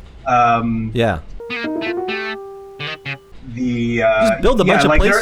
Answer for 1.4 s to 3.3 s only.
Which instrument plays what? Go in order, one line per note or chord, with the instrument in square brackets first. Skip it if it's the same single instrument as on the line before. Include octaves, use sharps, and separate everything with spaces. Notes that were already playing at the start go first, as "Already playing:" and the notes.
Already playing: [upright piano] A#4
[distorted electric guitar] B3
A#3
[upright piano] D#4
E4
[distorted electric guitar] A3
[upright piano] F4
F#4
[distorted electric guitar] A3 [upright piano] G4
[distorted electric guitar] D3
D#3
C#3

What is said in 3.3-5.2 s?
The uh, Just build a yeah, bunch of like places.